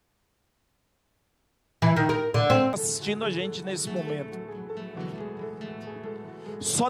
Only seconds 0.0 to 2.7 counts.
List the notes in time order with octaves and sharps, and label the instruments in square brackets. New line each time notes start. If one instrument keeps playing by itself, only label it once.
[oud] E3
D#3
A#4
D3
C4